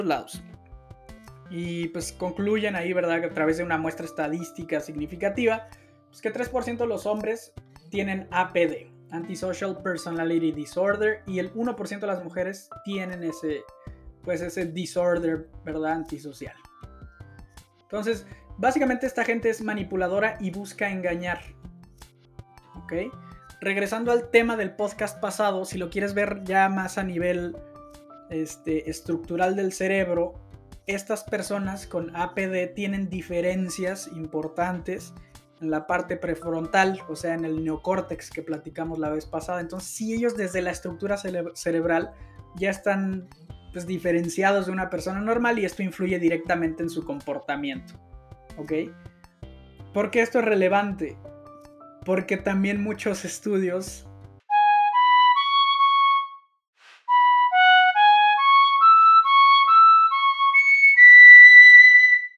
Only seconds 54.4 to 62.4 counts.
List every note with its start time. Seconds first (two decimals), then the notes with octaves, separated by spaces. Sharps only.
54.50 G#5
54.93 B5
55.36 C#6
55.79 C#6
57.08 B5
57.51 F#5
57.95 G#5
58.38 C#6
58.81 E6
59.24 C#6
59.67 E6
60.11 C#6
60.53 C#7
60.97 B6